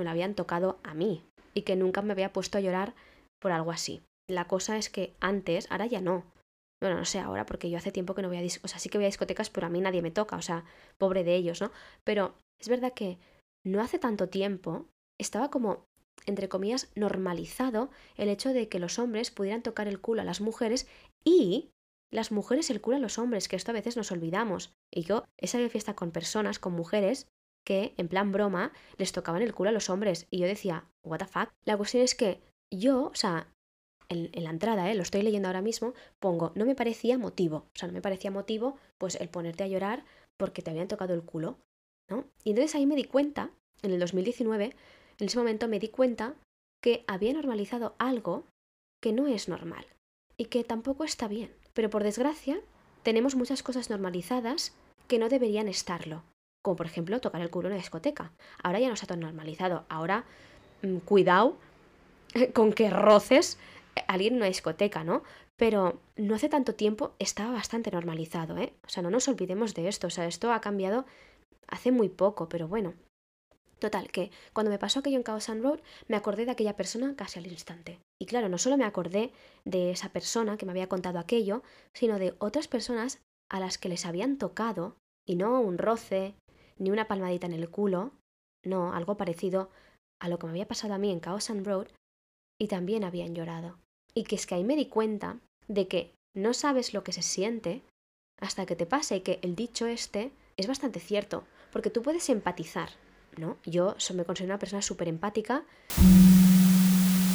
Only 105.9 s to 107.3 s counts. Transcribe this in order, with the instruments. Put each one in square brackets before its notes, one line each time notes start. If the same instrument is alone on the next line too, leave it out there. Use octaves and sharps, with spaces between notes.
[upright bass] E3 F#3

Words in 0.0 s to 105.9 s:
me lo habían tocado a mí y que nunca me había puesto a llorar por algo así. La cosa es que antes, ahora ya no. Bueno, no sé ahora, porque yo hace tiempo que no voy a discotecas, o sea, sí que voy a discotecas, pero a mí nadie me toca, o sea, pobre de ellos, ¿no? Pero es verdad que no hace tanto tiempo estaba como, entre comillas, normalizado el hecho de que los hombres pudieran tocar el culo a las mujeres y las mujeres el culo a los hombres, que esto a veces nos olvidamos. Y yo he salido fiesta con personas, con mujeres, que, en plan broma, les tocaban el culo a los hombres. Y yo decía, what the fuck. La cuestión es que yo, o sea, en, la entrada, ¿eh? lo estoy leyendo ahora mismo, pongo, no me parecía motivo. O sea, no me parecía motivo, pues, el ponerte a llorar porque te habían tocado el culo, ¿no? Y entonces ahí me di cuenta, en el 2019, en ese momento me di cuenta que había normalizado algo que no es normal y que tampoco está bien. Pero por desgracia, tenemos muchas cosas normalizadas que no deberían estarlo. Como por ejemplo tocar el culo en la discoteca. Ahora ya no está tan normalizado. Ahora, mm, cuidado con que roces a alguien en una discoteca, ¿no? Pero no hace tanto tiempo estaba bastante normalizado, ¿eh? O sea, no nos olvidemos de esto. O sea, esto ha cambiado hace muy poco, pero bueno. Total, que cuando me pasó aquello en Chaos Road, me acordé de aquella persona casi al instante. Y claro, no solo me acordé de esa persona que me había contado aquello, sino de otras personas a las que les habían tocado, y no un roce, ni una palmadita en el culo, no, algo parecido a lo que me había pasado a mí en Chaos Road, y también habían llorado. Y que es que ahí me di cuenta de que no sabes lo que se siente hasta que te pase y que el dicho este es bastante cierto, porque tú puedes empatizar, ¿no? Yo me considero una persona súper empática,